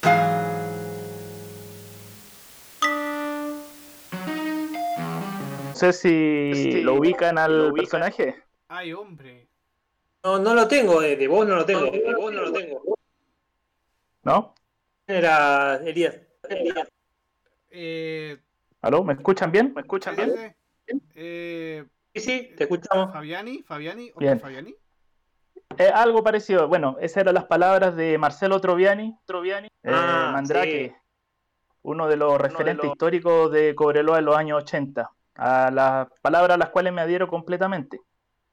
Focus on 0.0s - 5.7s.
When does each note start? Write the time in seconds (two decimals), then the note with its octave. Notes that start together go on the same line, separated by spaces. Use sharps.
0.03 G#2 E3 F#3 G#4 F5
2.82 D4 D#6 B6
4.13 F#3
4.27 D#4
4.75 F5
4.98 E2
5.21 G3
5.40 C#3
5.59 C#3